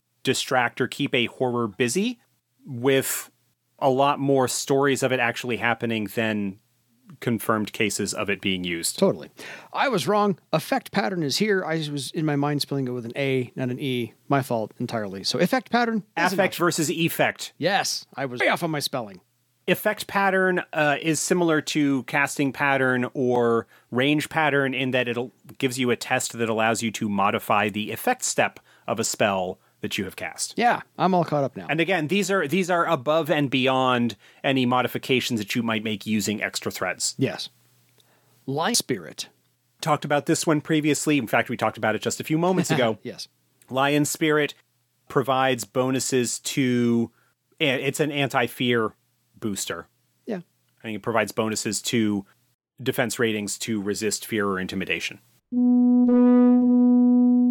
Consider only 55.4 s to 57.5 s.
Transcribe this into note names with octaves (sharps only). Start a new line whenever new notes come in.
B3
B3
B3